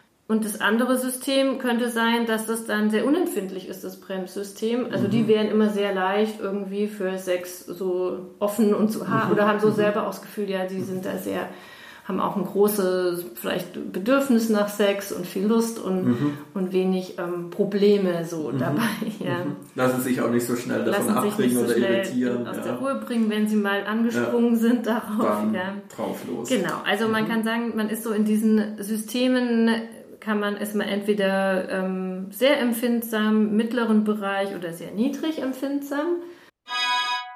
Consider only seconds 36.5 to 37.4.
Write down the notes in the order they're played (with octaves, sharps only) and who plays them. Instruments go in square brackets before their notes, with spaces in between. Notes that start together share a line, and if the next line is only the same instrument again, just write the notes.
[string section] F#5 B5 D#6 G#6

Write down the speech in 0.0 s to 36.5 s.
Und das andere System könnte sein, dass das dann sehr unempfindlich ist, das Bremssystem. Also mhm. die wären immer sehr leicht irgendwie für Sex so offen und so, mhm. oder haben so mhm. selber auch das Gefühl, ja, die sind da sehr haben auch ein großes vielleicht Bedürfnis nach Sex und viel Lust und, mhm. und wenig ähm, Probleme so mhm. dabei. Ja. Mhm. Lassen sich auch nicht so schnell davon Lassen abbringen so oder irritieren. Aus ja. der Ruhe bringen, wenn sie mal angesprungen ja. sind darauf. Drauf los. Genau, also man mhm. kann sagen, man ist so in diesen Systemen kann man ist man entweder ähm, sehr empfindsam, mittleren Bereich oder sehr niedrig empfindsam.